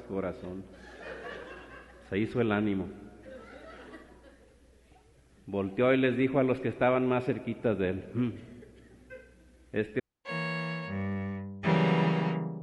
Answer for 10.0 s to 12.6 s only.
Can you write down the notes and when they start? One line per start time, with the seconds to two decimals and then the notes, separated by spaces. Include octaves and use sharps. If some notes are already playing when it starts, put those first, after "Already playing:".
10.25 E3 A#3 C#5
10.88 G2
11.63 C#3 E3 F#3 G3 A#3 B3